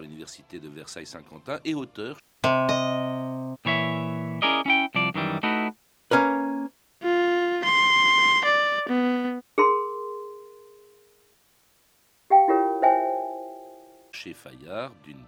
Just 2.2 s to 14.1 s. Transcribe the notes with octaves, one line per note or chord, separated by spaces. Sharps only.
C3
D#5
A#2 E3 C#5 E5
C#4 E4 G#4 A#4 D5 D#5
C#4 E4 G5
C2 F3 D5
F#2 D#3 E3 G3
A3 D#4 E4 F#4 B4
A#3 C#4 A#4 B4
F4
C6
D5
B3
G#4 A#4 C6
G4 F5 G5
E4 F4 G4 A#4 C#5
C5 C#5 E5 G5 G#5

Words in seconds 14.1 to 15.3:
chez Fayard d'une